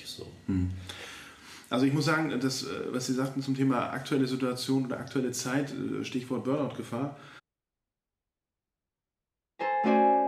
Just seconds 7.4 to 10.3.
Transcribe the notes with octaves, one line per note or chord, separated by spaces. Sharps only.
A4 C5 G#5 A#5
A3 C#4 F#4 C5 D5 G#5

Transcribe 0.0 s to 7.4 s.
So. Mhm. Also ich muss sagen, das, äh, was Sie sagten zum Thema aktuelle Situation oder aktuelle Zeit, äh, Stichwort Burnout-Gefahr,